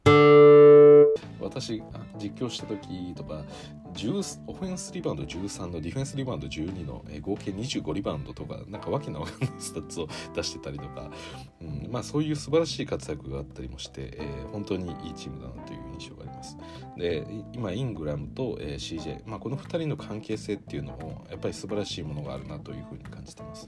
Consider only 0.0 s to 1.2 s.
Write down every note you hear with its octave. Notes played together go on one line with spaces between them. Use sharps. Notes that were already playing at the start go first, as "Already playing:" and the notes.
D3